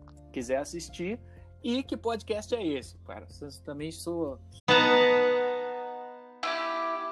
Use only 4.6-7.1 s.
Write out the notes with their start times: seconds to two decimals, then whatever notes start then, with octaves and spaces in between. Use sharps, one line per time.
4.68 B3 D#4 F#5 A5 A#5
6.43 E4 F4 G4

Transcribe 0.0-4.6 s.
quiser assistir. E que podcast é esse, cara? Eu também sou,